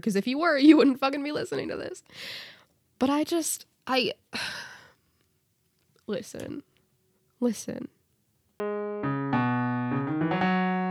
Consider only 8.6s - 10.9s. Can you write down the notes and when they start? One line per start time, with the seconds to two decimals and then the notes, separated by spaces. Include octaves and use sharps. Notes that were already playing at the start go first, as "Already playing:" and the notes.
Already playing: G#3
9.03 C#3
9.33 B2
9.91 C#3
10.07 D#3
10.21 E3
10.31 F#3
10.41 F#3